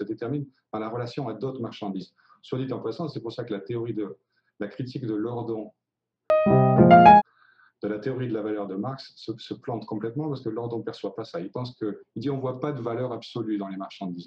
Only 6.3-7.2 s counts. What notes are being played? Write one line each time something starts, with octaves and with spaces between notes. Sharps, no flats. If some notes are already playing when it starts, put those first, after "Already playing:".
Already playing: D#5
C3 G3
A#2 F3 G#3
F5
G#3 G#5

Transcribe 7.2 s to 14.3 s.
de la théorie de la valeur de Marx, se, plante complètement parce que Lordon ne perçoit pas ça. Il pense que, il dit on ne voit pas de valeur absolue dans les marchandises.